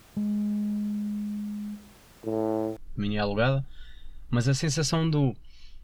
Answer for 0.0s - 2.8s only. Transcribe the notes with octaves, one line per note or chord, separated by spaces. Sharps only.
G#3
A2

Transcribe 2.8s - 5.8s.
minha é alugada. Mas a sensação do.